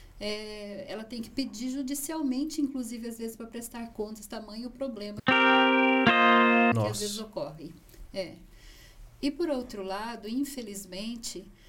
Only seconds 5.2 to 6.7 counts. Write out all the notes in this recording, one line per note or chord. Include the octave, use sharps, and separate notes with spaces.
C4 G4 A#4
A#3 F4 C5 D#5